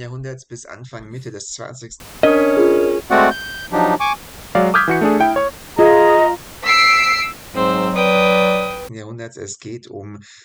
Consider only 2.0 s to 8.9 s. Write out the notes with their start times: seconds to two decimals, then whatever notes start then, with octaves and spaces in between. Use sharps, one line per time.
2.23 C#4 D4 A#4 D#5
2.57 F4 G#4
3.11 G#3 A3 C4 F#4 D5 F#5
3.31 G6
3.73 F3 F#3 D4 D#4 G4
4.00 G#5 C#6 D6
4.55 F#3 G#3 D5 F5
4.74 D6 D#6 F6 G6 G#6 B6
4.88 E3 F#4 C#7
5.01 A3 D4 G#4
5.20 E4 G5
5.36 C#5 C#6
5.79 F4 G#4 D#5 A#5
6.65 E6 B6 C7 D7
7.55 G#2 F#3 C4 C5 E6
7.95 B4 D5 G5 D#6